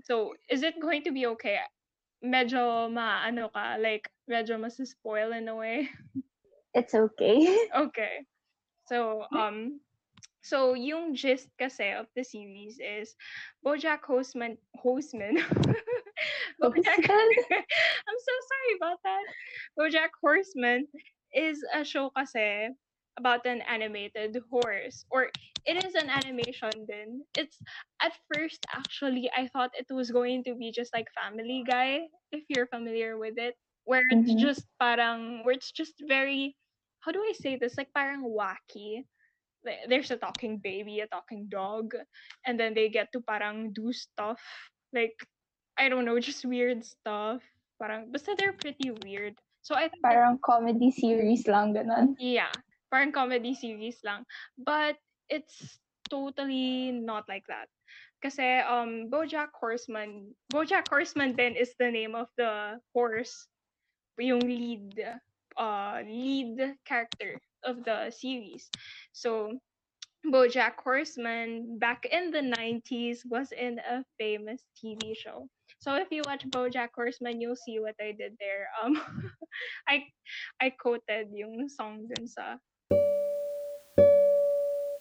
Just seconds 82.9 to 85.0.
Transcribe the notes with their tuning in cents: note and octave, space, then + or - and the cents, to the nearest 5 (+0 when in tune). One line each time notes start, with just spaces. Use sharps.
D5 -30
D5 -45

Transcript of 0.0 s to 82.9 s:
so is it going to be okay? Medyo ma ano ka, like medyo mas-spoil in a way. It's okay. Okay. So, um, so yung gist kasi of the series is BoJack Horseman, Horseman. BoJack, I'm so sorry about that. BoJack Horseman is a show kasi about an animated horse. Or it is an animation then it's at first actually i thought it was going to be just like family guy if you're familiar with it. Where it's Mhm. just parang where it's just very how do I say this? Like parang wacky. Like, there's a talking baby a talking dog and then they get to parang do stuff. Like I don't know just weird stuff. Parang basta they're pretty weird. So I think Parang comedy series lang, ganon. yeah, parang comedy series lang. But it's totally not like that. Kasi um BoJack Horseman, BoJack Horseman then is the name of the horse, yung lead uh lead character of the series. So BoJack Horseman back in the 90s was in a famous TV show. So if you watch BoJack Horseman, you'll see what I did there. Um I I quoted yung song dun sa